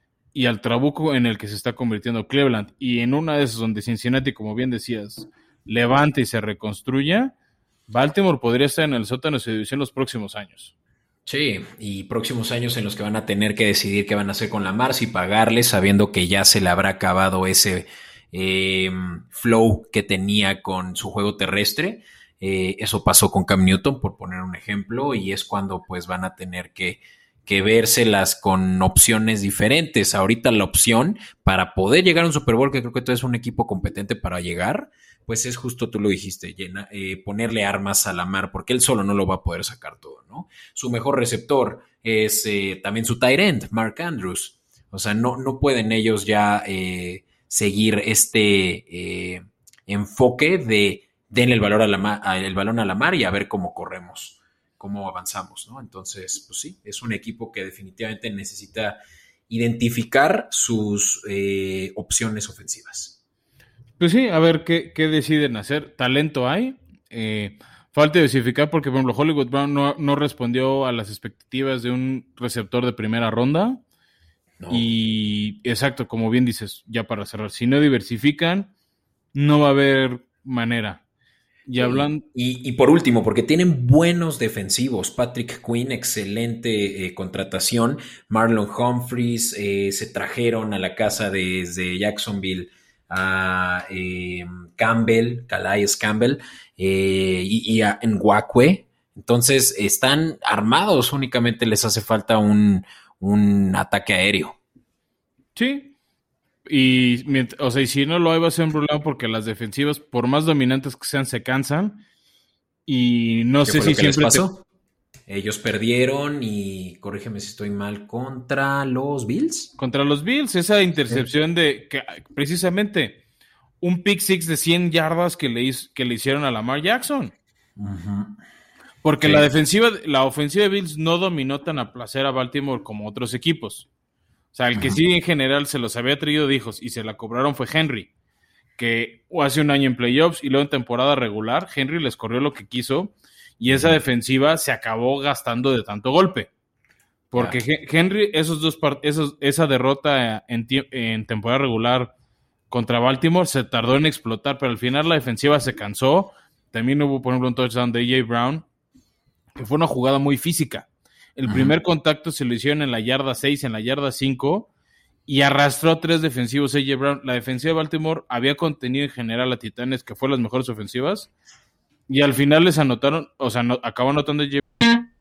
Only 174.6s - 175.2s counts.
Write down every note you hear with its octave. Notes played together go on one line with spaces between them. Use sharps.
A#3